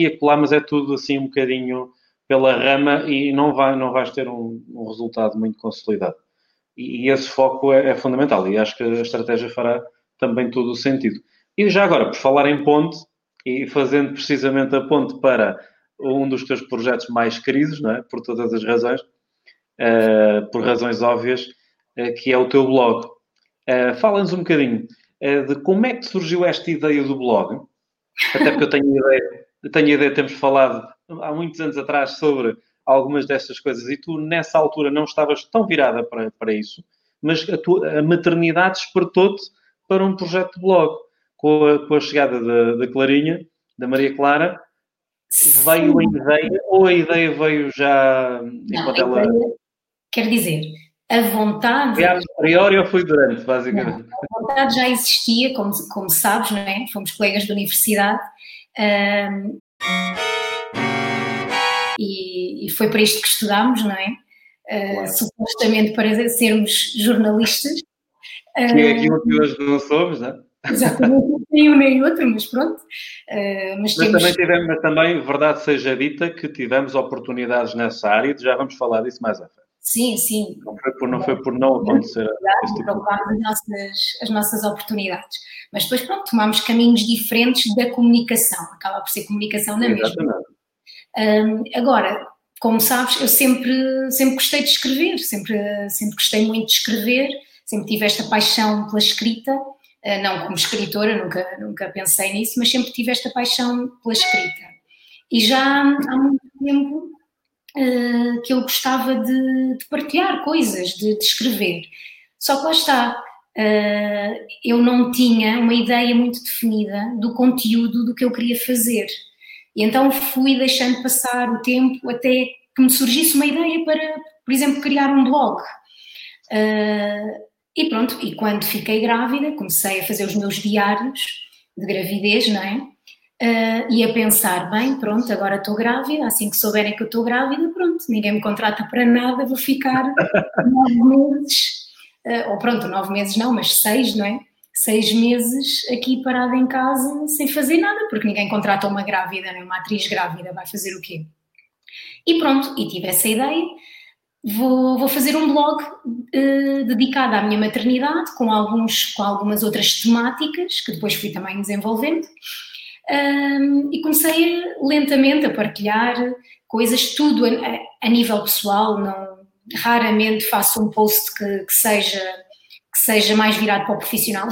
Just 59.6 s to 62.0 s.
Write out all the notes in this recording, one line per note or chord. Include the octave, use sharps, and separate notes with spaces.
F#3 F5 C#6 D6 A#6
A4 A#4 E5 F#5 D#6
A#2 C#3 A#3 F#4 G4
B4 E5 G5 G#5 A#5 C#6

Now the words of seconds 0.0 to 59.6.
e colar, mas é tudo assim um bocadinho pela rama e não, vai, não vais ter um, um resultado muito consolidado. E, e esse foco é, é, fundamental e acho que a estratégia fará também todo o sentido. E já agora, por falar em ponte, e fazendo precisamente a ponte para um dos teus projetos mais queridos, não é? por todas as razões, uh, por razões óbvias, que é o teu blog. Fala-nos um bocadinho de como é que surgiu esta ideia do blog. Até porque eu tenho ideia, tenho ideia, temos falado há muitos anos atrás sobre algumas destas coisas e tu nessa altura não estavas tão virada para, para isso, mas a, tua, a maternidade despertou-te para um projeto de blog. Com a, com a chegada da, da Clarinha, da Maria Clara, veio a ideia ou a ideia veio já enquanto não, ela. Ideia, quer dizer, a vontade. Foi a priori ou foi durante, basicamente? Não, a vontade já existia, como, como sabes, não é? Fomos colegas de universidade um,